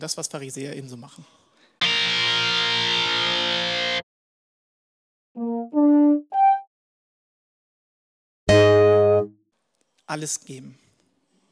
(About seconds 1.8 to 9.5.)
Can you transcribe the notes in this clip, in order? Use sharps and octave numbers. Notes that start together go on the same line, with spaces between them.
F3 A#4
A#3
D4
G5
G#2 G#4 D#5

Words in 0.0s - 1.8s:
Das, was Pharisäer eben so machen.